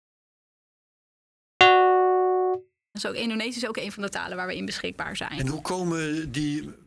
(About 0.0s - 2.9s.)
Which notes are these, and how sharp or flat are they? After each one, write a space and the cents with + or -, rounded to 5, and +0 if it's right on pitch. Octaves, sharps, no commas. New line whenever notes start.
F#4 -5 D5 +10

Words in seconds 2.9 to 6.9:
Dus ook Indonesië is ook een van de talen waar we in beschikbaar zijn. En hoe komen die